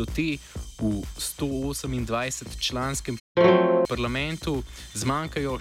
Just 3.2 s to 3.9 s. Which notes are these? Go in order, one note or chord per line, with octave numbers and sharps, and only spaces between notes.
F3 F#3 A3 C4